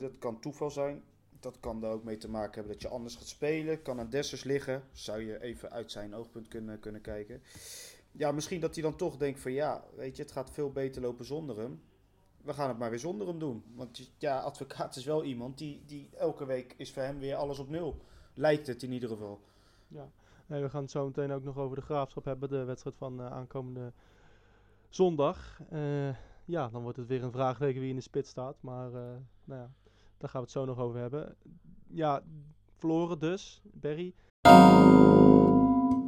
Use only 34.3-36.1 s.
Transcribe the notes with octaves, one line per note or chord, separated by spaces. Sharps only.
G#1 F#3 B3 C4 D#4 F5 B5